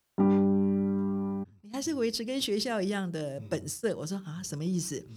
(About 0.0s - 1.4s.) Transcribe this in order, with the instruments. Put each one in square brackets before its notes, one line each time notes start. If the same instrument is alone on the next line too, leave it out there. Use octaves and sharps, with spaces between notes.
[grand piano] G2 G3 D4 G4